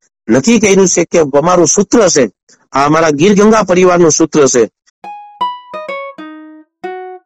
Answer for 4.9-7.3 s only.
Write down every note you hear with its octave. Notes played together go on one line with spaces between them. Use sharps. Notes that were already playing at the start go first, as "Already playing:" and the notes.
G#5
B5
D#5
C#5
D#4
F#4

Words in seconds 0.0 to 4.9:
નક્કી કર્યું છે કે અમારું સૂત્ર છે, આ અમારા ગીર ગંગા પરિવારનું સૂત્ર છે,